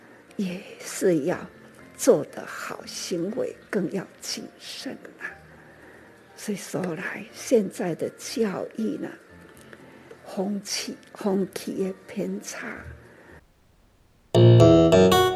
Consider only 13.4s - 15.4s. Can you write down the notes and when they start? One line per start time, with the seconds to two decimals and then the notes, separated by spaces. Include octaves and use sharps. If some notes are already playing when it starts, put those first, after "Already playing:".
14.35 A#1
14.60 E2
14.92 F#2
15.12 F#4